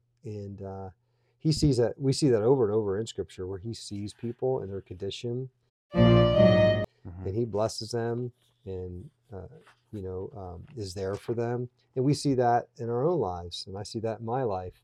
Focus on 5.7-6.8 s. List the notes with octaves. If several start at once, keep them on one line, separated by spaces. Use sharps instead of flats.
A#1 A#2 F3 D5
A#1 G#2 F#3 D#5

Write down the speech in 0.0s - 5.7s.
and uh, he sees that we see that over and over in scripture where he sees people and their condition